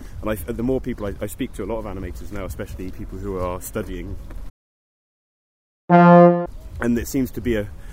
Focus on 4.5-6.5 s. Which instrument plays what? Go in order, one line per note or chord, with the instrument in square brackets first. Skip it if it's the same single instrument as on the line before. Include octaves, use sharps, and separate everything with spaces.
[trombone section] F3